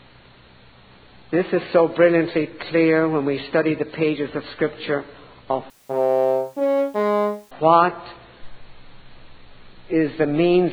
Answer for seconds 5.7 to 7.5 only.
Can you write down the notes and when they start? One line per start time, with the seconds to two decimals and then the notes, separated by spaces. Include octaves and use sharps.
5.90 C3
6.57 C#4
6.95 G#3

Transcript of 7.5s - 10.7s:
what is the means